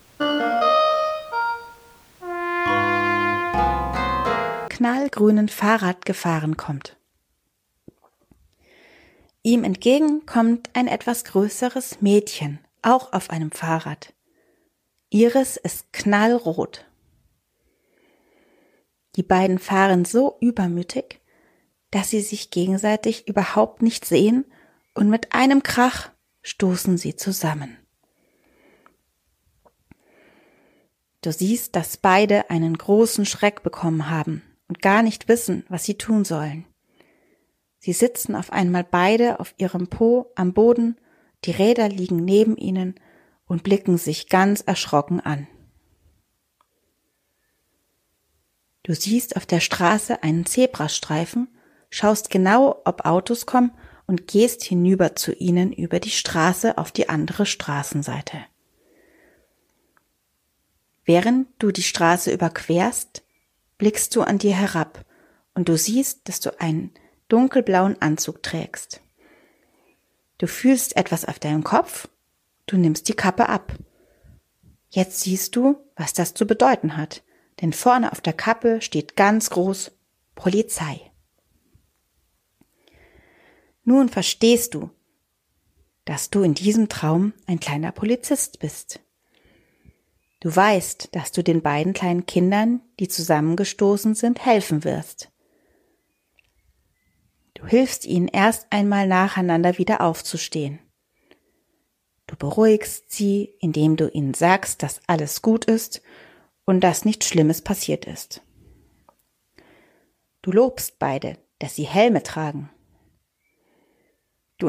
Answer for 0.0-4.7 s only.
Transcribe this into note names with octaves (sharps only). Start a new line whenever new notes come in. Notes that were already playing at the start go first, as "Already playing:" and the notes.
D4
A#3
D#5
A#4
F4
G#2 B4 B5 C#6
C2 F3 B3 F#5 G#5
F#3 B3 C5
E3 A#3 G#4 A4 B4 E6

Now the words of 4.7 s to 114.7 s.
knallgrünen Fahrrad gefahren kommt. Ihm entgegen kommt ein etwas größeres Mädchen, auch auf einem Fahrrad. Ihres ist knallrot. Die beiden fahren so übermütig, dass sie sich gegenseitig überhaupt nicht sehen und mit einem Krach stoßen sie zusammen. Du siehst, dass beide einen großen Schreck bekommen haben und gar nicht wissen, was sie tun sollen. Sie sitzen auf einmal beide auf ihrem Po am Boden, die Räder liegen neben ihnen und blicken sich ganz erschrocken an. Du siehst auf der Straße einen Zebrastreifen, schaust genau, ob Autos kommen und gehst hinüber zu ihnen über die Straße auf die andere Straßenseite. Während du die Straße überquerst, blickst du an dir herab und du siehst, dass du einen dunkelblauen Anzug trägst. Du fühlst etwas auf deinem Kopf, du nimmst die Kappe ab. Jetzt siehst du, was das zu bedeuten hat denn vorne auf der Kappe steht ganz groß Polizei. Nun verstehst du, dass du in diesem Traum ein kleiner Polizist bist. Du weißt, dass du den beiden kleinen Kindern, die zusammengestoßen sind, helfen wirst. Du hilfst ihnen erst einmal nacheinander wieder aufzustehen. Du beruhigst sie, indem du ihnen sagst, dass alles gut ist und dass nichts Schlimmes passiert ist. Du lobst beide, dass sie Helme tragen, Du